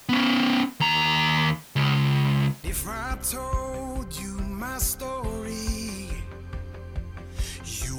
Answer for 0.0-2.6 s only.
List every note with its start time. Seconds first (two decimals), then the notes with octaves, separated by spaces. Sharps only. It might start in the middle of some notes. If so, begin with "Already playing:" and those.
0.09 B3 C#4
0.80 D#2 A#5
1.76 C#2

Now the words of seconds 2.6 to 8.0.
if I told you my story, you